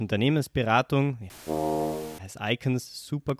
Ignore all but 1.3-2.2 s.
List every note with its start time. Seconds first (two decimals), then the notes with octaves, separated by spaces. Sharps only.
1.48 D#2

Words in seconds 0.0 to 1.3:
Unternehmensberatung, die